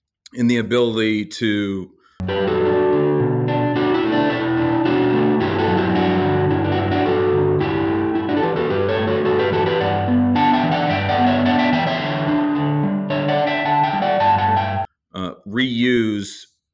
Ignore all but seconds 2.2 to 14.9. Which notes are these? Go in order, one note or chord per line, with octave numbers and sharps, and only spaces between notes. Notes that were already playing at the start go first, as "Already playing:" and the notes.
Already playing: F#2
G4 B4
G3
F#4 A4
D4
D3
B2
D4
B2 D4 F#4
E4
A3
D4
B2 E4
D4
B2 D4 F#4
A3
G2 E4 G4
F#4 A4
F#3
E4 G4
G2 D4 F#4
D3
G2 E4
D4
F#4
F#3 E4
D4 F#4
G2 F#4 A4
D3
G2 E4 G4
A3
G2 E4
D4 F#4
A4
E3 G4 B4
F#4 A4
G2 G4 B4
A4 C#5
A3
F#4 A4
G2 F#4 A4
G4 B4
E3 F#4 A4
G4 B4
G2 D5 F#5
B3
D4 F#5 A5
E5 G5
E3
D5 F#5
G2 E5 G5
D5 F#5
B3
C#5 E5
D4 D5 F#5
E5 G5
E3 E5 G5
C#5 E5
D3
D4
D3
G3
D3 C#5 E5
D5 F#5
D4
E5 G5
D3 F#5 A5
E5 G5
G3
D5 F#5
G2 F#5 A5
F#5 A5
A3
E5 G5